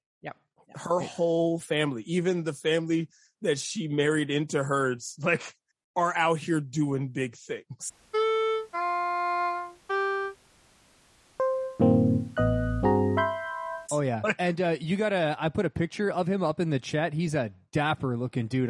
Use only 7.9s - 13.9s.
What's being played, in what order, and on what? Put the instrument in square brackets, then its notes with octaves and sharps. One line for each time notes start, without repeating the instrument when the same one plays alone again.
[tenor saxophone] A4
F4
G4
[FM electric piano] C5
G2 A#2 D#3 A#3 C4
A1 B3 D#5 F#6
G2 C4 F#4 G#4 A#5
E5 B5 C6 G6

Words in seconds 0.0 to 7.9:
Yeah, her whole family, even the family that she married into hers, like are out here doing big things.